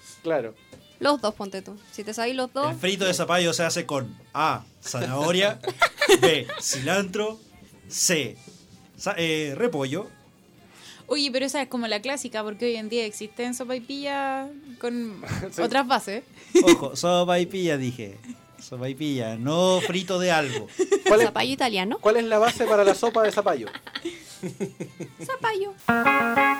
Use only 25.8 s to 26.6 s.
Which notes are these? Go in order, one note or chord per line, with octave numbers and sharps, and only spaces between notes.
A#3
C#4 G#4 C#5
A#3
C#4 G#4 C#5